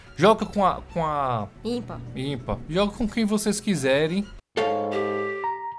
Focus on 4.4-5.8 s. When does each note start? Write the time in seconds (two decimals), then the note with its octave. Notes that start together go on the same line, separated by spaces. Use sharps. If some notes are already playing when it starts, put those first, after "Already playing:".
4.57 G#2 A4 C#5 F5
4.92 G4
5.44 A#5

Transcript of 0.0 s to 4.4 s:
Joga com a. com a. Ímpar. Impa. Joga com quem vocês quiserem.